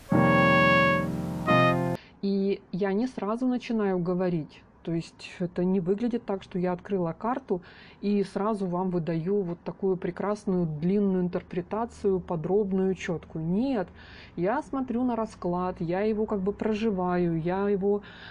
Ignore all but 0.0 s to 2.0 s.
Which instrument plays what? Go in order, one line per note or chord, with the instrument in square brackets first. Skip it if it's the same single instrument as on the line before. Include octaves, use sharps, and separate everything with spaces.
[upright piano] F2 C3 D#3 G3 A#3 [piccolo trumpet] C#5
[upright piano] C3 F3 C4 F4 [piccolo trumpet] D#5